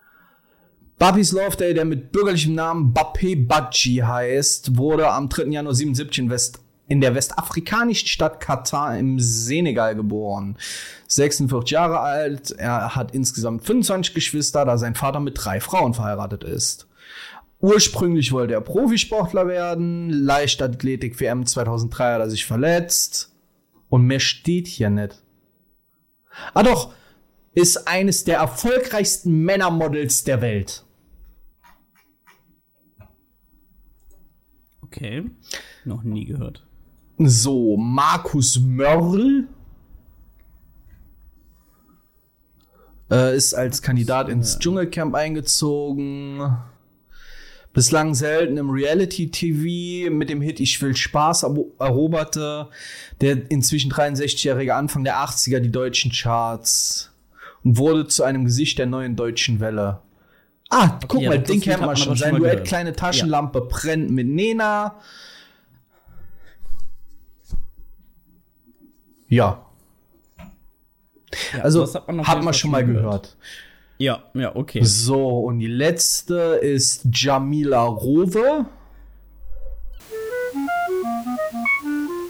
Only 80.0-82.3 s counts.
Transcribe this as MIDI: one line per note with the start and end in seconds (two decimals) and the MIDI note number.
80.11 80.27 69
80.30 80.48 71
80.54 80.65 61
80.68 80.87 77
80.88 80.99 66
81.03 81.19 58
81.25 81.36 59
81.37 81.47 75
81.53 81.65 58
81.65 81.75 85
81.81 82.08 62
82.08 82.25 65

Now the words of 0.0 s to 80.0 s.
Puppies Love Day, der mit bürgerlichem Namen Bape Badji heißt, wurde am 3. Januar 77 in, West, in der westafrikanischen Stadt Katar im Senegal geboren. 46 Jahre alt, er hat insgesamt 25 Geschwister, da sein Vater mit drei Frauen verheiratet ist. Ursprünglich wollte er Profisportler werden, Leichtathletik WM 2003 hat er sich verletzt und mehr steht hier nicht. Ah doch, ist eines der erfolgreichsten Männermodels der Welt. Okay. Noch nie gehört. So, Markus Mörl äh, ist als Kandidat ins Dschungelcamp eingezogen. Bislang selten im Reality-TV mit dem Hit Ich will Spaß eroberte der inzwischen 63-jährige Anfang der 80er die deutschen Charts und wurde zu einem Gesicht der neuen deutschen Welle. Ah, guck ja, mal, den man man schon. Sein Duett gehört. Kleine Taschenlampe brennt mit Nena. Ja. also das hat man hat schon mal gehört. gehört. Ja, ja, okay. So, und die letzte ist Jamila Rowe.